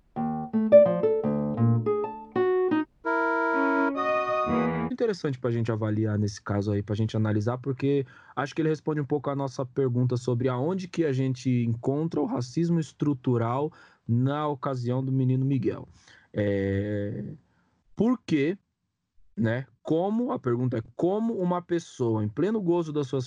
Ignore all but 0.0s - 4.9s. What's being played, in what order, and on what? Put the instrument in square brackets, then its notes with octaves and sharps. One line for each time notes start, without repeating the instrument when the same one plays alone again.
[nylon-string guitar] D#2
A3
D5
F3
A4
D2
A#2
G#4
A5
F#4
D#4
[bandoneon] E4 A#4
[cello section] C#4
[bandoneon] F#4 D#6 [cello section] D#5
[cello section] E2 E3 A#3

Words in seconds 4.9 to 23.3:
interessante para a gente avaliar nesse caso aí, para a gente analisar, porque acho que ele responde um pouco a nossa pergunta sobre aonde que a gente encontra o racismo estrutural na ocasião do menino Miguel. É, por que né? Como, a pergunta é como uma pessoa em pleno gozo das suas